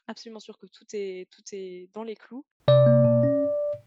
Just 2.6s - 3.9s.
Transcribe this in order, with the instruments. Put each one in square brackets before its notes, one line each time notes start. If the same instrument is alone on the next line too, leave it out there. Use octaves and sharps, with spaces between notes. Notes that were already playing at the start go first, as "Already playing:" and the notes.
[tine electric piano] C3 D5
A#3
B2
C#4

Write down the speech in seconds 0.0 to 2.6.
absolument sûr que tout est tout est dans les clous.